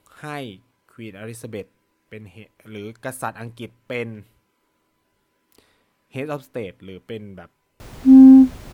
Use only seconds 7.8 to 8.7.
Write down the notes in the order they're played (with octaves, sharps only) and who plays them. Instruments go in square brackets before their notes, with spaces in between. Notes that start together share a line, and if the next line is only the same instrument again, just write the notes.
[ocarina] C4